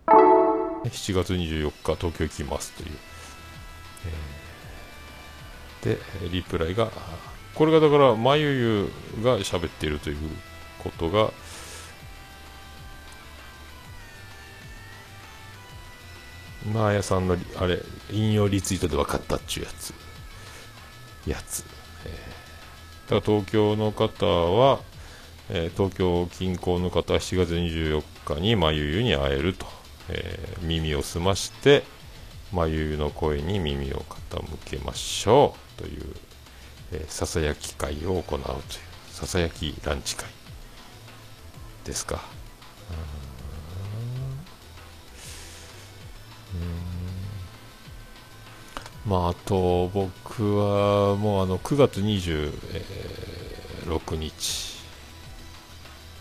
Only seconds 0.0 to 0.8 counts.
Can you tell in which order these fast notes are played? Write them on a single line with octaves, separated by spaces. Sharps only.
E4 A4 D#4 F#4 E5